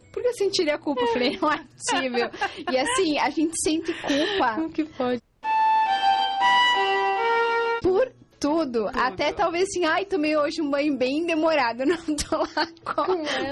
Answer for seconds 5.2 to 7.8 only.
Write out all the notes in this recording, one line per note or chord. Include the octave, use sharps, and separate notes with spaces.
A5
G5
B5
G4
A#4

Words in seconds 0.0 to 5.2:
Porque eu sentiria culpa. Eu falei, não é possível. E assim, a gente sente culpa como que pode?